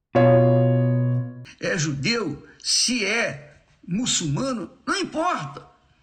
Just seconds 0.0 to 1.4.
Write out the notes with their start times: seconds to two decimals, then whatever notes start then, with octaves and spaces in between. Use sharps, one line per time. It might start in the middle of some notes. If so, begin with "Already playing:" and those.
0.15 B2 F4 C#5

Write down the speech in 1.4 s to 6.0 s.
é judeu, se é muçulmano, não importa.